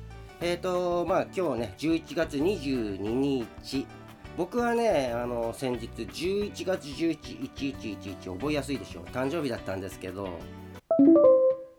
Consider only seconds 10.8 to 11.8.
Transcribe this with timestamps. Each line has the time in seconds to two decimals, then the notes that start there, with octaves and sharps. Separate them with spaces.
10.91 E5
10.99 C#4
11.07 E4
11.16 D5
11.24 C5